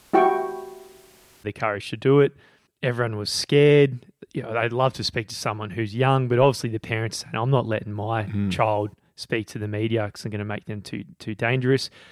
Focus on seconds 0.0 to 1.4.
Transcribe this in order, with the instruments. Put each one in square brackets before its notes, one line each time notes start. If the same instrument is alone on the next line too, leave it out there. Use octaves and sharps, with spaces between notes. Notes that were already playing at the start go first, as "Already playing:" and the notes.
[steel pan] E4 F#4 G4 G5 C#6